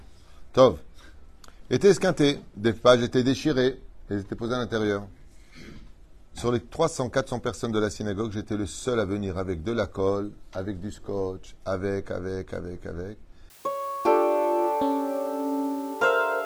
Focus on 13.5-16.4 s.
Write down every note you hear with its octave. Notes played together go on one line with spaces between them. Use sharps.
C#5
D4 F4 G4 A4
C#4
A#4 C5 E5 F5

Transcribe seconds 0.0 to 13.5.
Tov. Était esquinté. Des pages étaient déchirées. Elles étaient posées à l'intérieur. Sur les 300, 400 personnes de la synagogue, j'étais le seul à venir avec de la colle, avec du scotch, avec, avec, avec, avec.